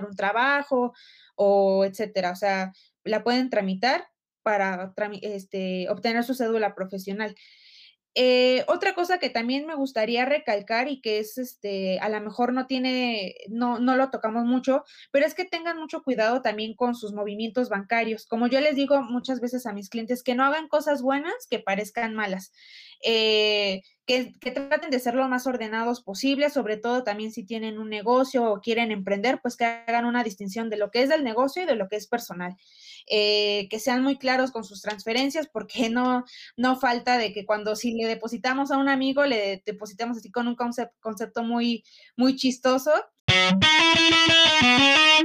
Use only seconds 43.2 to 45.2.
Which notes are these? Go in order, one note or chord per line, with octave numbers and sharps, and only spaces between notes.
F#3
D#4
E4
E4
E4
E4
D#4
B3
C#4
D#4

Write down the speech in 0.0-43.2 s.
un trabajo o etcétera. O sea, la pueden tramitar para este, obtener su cédula profesional. Eh, otra cosa que también me gustaría recalcar y que es, este, a lo mejor no tiene, no, no lo tocamos mucho, pero es que tengan mucho cuidado también con sus movimientos bancarios. Como yo les digo muchas veces a mis clientes, que no hagan cosas buenas que parezcan malas. Eh, que, que, traten de ser lo más ordenados posible, sobre todo también si tienen un negocio o quieren emprender, pues que hagan una distinción de lo que es del negocio y de lo que es personal. Eh, que sean muy claros con sus transferencias, porque no, no falta de que cuando si le depositamos a un amigo, le depositamos así con un concepto, muy, muy chistoso.